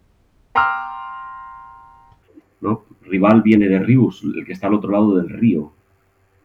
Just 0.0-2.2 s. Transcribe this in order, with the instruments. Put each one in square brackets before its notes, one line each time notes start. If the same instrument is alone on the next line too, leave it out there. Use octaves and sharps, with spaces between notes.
[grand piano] G5 A#5 C6 D6 E6 F6